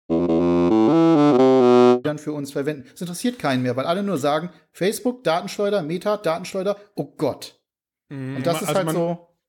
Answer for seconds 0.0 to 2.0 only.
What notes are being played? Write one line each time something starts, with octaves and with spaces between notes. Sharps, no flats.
E2
F2
E2
F2
A2
D3
E3
D3
B2
C3
B2